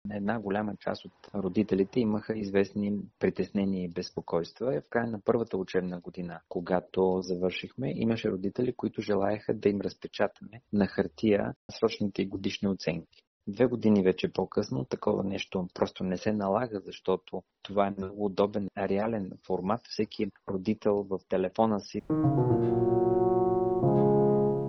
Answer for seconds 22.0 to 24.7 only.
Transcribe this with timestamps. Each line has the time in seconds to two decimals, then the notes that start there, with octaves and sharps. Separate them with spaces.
22.10 D#3
22.24 C#3
22.37 B2
22.50 A#2 F#3
23.83 C#3 F3 G#3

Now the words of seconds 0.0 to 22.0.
една голяма част от родителите имаха известни притеснения и безпокойства. В края на първата учебна година, когато завършихме, имаше родители, които желаяха да им разпечатаме на хартия срочните годишни оценки. Две години вече по-късно такова нещо просто не се налага, защото това е много удобен реален формат. Всеки родител в телефона си